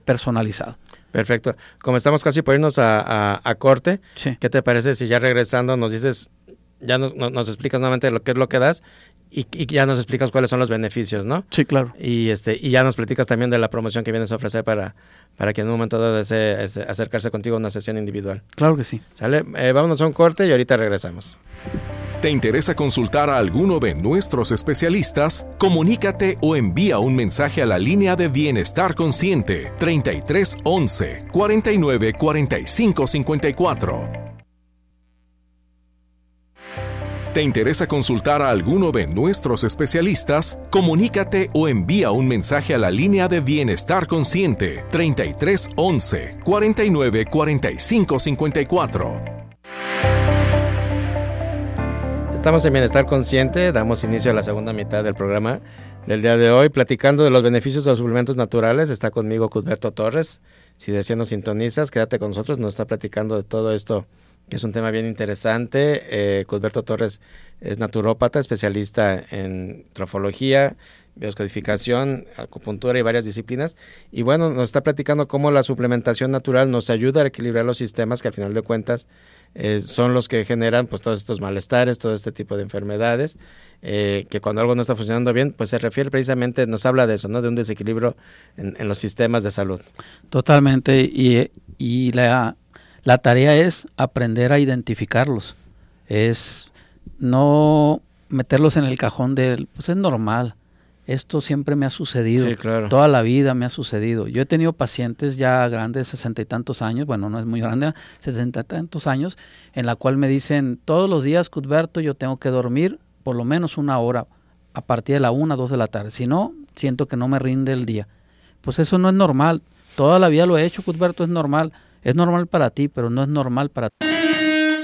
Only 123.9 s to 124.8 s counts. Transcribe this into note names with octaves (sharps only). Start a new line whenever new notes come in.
D#4
E4
D#4
D#4